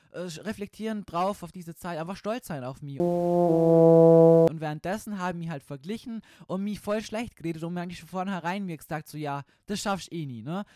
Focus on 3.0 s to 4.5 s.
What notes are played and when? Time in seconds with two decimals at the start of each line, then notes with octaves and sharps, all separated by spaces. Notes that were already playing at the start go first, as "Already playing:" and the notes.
Already playing: F3
3.49 E3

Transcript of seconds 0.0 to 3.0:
äh, reflektieren drauf auf diese Zeit, einfach stolz sein auf mich.